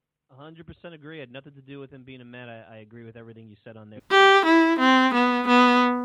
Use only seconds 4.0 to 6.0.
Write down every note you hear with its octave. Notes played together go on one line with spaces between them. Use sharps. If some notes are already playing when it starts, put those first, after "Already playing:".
G4
E4
C4
B3
B3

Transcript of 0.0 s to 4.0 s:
100% agree. It had nothing to do with him being a Met. I, I agree with everything you said on there.